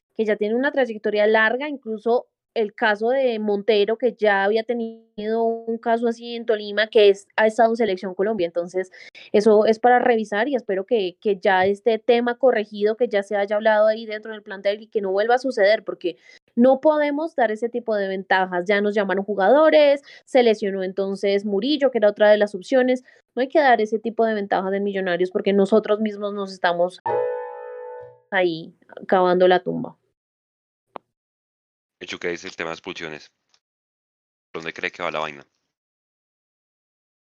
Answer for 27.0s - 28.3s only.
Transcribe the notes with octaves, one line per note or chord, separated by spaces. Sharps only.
A4 B4 C#5 D#5 G#5 A5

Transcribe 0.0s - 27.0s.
que ya tienen una trayectoria larga, incluso el caso de Montero, que ya había tenido un caso así en Tolima, que es, ha estado en Selección Colombia. Entonces, eso es para revisar y espero que, que ya este tema corregido, que ya se haya hablado ahí dentro del plantel y que no vuelva a suceder, porque no podemos dar ese tipo de ventajas. Ya nos llamaron jugadores, se lesionó entonces Murillo, que era otra de las opciones. No hay que dar ese tipo de ventajas de millonarios porque nosotros mismos nos estamos